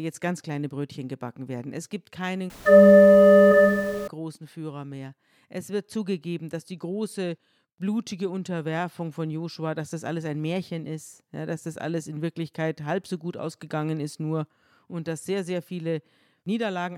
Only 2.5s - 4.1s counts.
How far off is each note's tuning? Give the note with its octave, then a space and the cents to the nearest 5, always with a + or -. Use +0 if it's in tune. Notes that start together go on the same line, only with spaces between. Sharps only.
G3 +35 G#4 +0 D5 +0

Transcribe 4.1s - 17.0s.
großen Führer mehr. Es wird zugegeben, dass die große blutige Unterwerfung von Joshua, dass das alles ein Märchen ist, ja, dass das alles in Wirklichkeit halb so gut ausgegangen ist nur und dass sehr, sehr viele Niederlagen